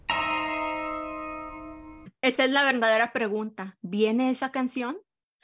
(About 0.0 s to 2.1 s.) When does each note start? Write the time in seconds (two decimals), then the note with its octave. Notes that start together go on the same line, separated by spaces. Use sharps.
0.10 D#4 C5 D#5 E5 A#5